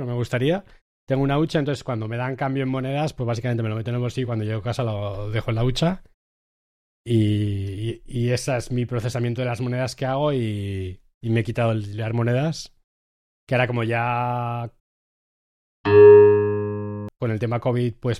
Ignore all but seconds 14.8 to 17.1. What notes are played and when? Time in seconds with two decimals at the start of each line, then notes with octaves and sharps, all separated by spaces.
15.85 G#2